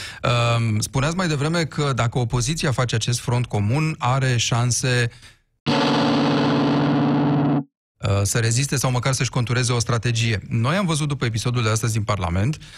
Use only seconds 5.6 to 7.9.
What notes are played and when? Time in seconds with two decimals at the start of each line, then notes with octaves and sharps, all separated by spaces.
5.68 D3 A#3 B3 C#4 A4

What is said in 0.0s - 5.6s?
Uh, spuneați mai devreme că dacă opoziția face acest front comun, are șanse Uh,